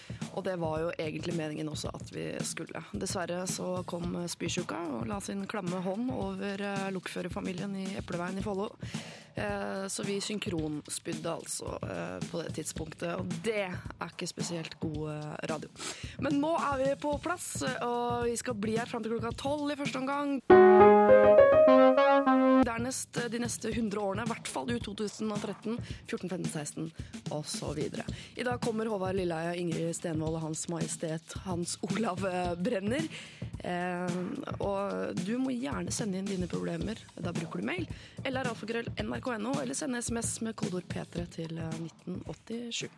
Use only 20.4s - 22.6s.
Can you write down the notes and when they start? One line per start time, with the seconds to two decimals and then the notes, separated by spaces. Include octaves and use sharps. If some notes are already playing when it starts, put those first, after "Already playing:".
20.50 G#3 F#4
20.80 G#4
21.09 C5
21.24 D#5
21.38 C#5
21.52 D#5
21.67 C4
21.97 C#4
22.26 C4